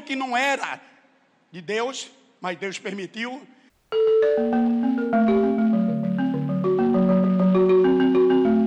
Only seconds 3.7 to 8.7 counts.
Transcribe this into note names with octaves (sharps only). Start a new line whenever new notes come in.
A4
A4
D5
A#3
A#3
A#3
C4
A#4
A3
G4
C4
A3
F#3
D3
F#3
C4
D3
F#3
F#4
A#3
F#3
F#3
F#3
F#3
F#4
F#4
C4
C4
F#4
C4
A3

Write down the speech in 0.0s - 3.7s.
que não era de Deus, mas Deus permitiu,